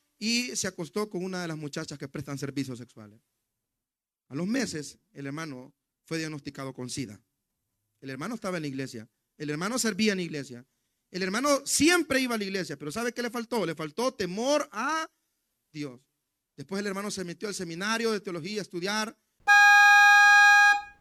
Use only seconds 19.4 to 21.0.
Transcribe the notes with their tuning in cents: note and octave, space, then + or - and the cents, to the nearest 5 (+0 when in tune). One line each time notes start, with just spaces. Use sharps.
G#5 -25 D#6 +0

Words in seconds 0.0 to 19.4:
y se acostó con una de las muchachas que prestan servicios sexuales. A los meses, el hermano fue diagnosticado con SIDA. El hermano estaba en la iglesia. El hermano servía en la iglesia. El hermano siempre iba a la iglesia, pero ¿sabe qué le faltó? Le faltó temor a Dios. Después el hermano se metió al seminario de teología a estudiar,